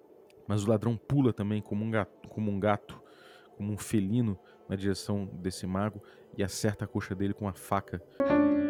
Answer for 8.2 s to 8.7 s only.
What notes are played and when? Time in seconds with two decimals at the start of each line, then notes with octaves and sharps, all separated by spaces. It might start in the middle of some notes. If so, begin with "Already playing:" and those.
Already playing: C#4
8.30 D4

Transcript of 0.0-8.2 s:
Mas o ladrão pula também como um gato, como um, gato, como um felino na direção desse mago e acerta a coxa dele com a faca,